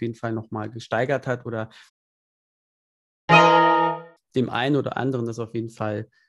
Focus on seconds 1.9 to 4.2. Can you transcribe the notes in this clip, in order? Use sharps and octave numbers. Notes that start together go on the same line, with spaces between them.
E3 A#4 D#5